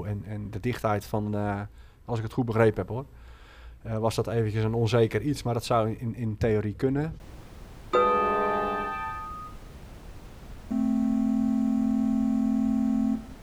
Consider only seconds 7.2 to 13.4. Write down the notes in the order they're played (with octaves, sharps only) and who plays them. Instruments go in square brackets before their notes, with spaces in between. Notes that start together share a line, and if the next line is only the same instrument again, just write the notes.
[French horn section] D2 G2 G#3 [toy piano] F#4 B4 [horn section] G5 A5 [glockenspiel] D#6
[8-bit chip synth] A3 C4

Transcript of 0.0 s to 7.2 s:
En, en de dichtheid van, eh, als ik het goed begrepen heb hoor. eh, was dat eventjes een onzeker iets, maar dat zou in, in theorie kunnen.